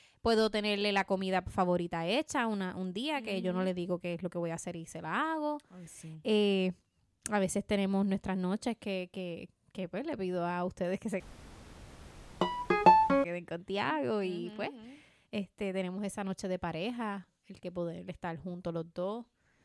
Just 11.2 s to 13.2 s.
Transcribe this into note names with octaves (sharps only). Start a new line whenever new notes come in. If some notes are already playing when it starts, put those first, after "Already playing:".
B5
G#4
A5
C#4